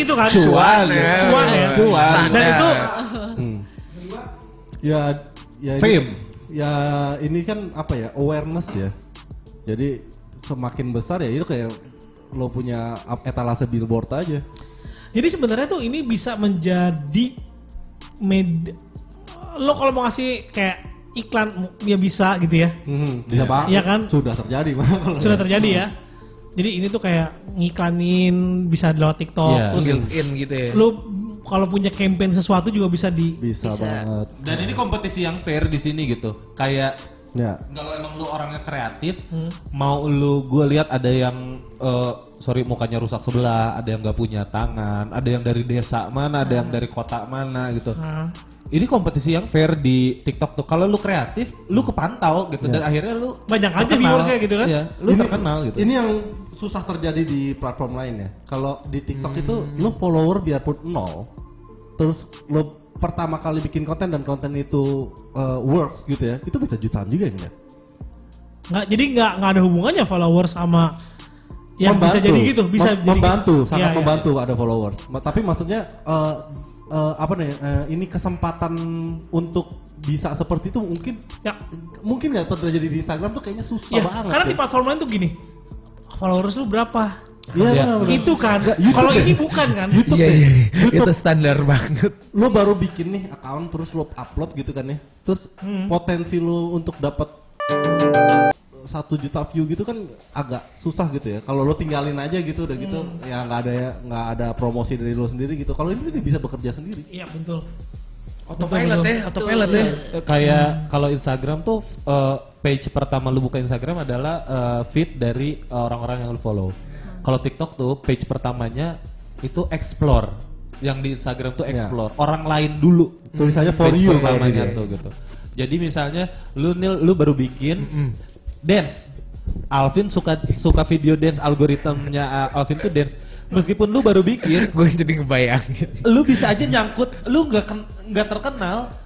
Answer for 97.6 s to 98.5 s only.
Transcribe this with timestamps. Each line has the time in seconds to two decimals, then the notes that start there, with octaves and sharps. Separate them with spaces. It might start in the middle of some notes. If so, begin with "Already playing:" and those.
Already playing: D5
97.69 D3 G3
97.84 E2
97.99 D3 G3
98.14 B2 G5
98.29 B3 D4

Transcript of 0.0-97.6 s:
itu kan? Cuan ya. Cuan ya. Cuan. Dan itu Ya, ya ini- Fame. ya ini kan apa ya awareness ya. Jadi semakin besar ya itu kayak lo punya etalase billboard aja. Jadi sebenarnya tuh ini bisa menjadi med lo kalau mau ngasih kayak iklan ya bisa gitu ya. Hmm, bisa banget. Iya kan? Sudah terjadi malah kalau Sudah terjadi ya. Jadi ini tuh kayak ngiklanin bisa lewat TikTok Iya. terus Built in gitu ya. lu kalau punya campaign sesuatu juga bisa di bisa, Bisa. banget. Dan ini kompetisi yang fair di sini gitu. Kayak Ya. kalau emang lu orangnya kreatif, mau lu gue lihat ada yang eh, sorry mukanya rusak sebelah, ada yang nggak punya tangan, ada yang dari desa mana, ada yang dari kota mana gitu. Nah, Ini kompetisi yang fair di TikTok tuh. Kalau lu kreatif, lu kepantau gitu dan akhirnya lu Banyak aja viewersnya gitu kan? Iya, lu ini, terkenal gitu. Ini yang susah terjadi di platform lain ya. Kalau di TikTok itu lo follower biarpun nol, terus lo pertama kali bikin konten dan konten itu uh, works gitu ya, itu bisa jutaan juga ya. nggak jadi nggak nggak ada hubungannya followers sama yang bisa jadi gitu, bisa Mem- jadi membantu, gitu. sangat iya. membantu ada followers. Tapi maksudnya eh, eh, apa nih? eh, ini kesempatan untuk bisa seperti itu mungkin Ya, mungkin nggak terjadi di Instagram tuh kayaknya susah ya, banget. karena ya. di platform lain tuh gini, followers lu berapa? Iya, Iya. Itu kan. Kalau ini bukan kan? YouTube Iya deh. iya. YouTube. Itu standar banget. lo baru bikin nih account terus lo upload gitu kan ya terus potensi lo untuk dapat